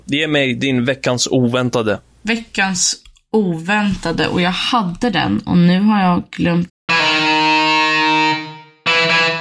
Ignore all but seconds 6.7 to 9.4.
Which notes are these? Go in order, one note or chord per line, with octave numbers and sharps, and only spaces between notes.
E3
D#3
E3
E3